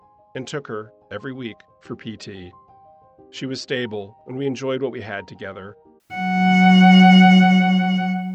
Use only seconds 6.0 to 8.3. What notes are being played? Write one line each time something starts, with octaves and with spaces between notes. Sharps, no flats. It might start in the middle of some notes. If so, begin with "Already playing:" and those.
F#3 F#5